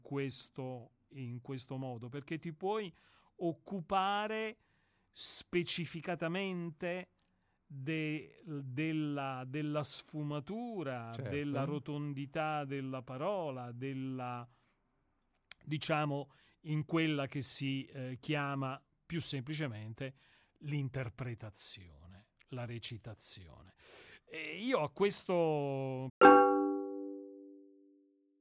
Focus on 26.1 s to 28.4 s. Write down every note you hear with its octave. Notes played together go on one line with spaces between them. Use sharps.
D4 G4 B4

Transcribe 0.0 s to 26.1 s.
questo, in questo modo, perché ti puoi occupare specificatamente de- della, della sfumatura, Certo. della rotondità della parola, della diciamo in quella che si eh, chiama più semplicemente l'interpretazione, la recitazione. E io a questo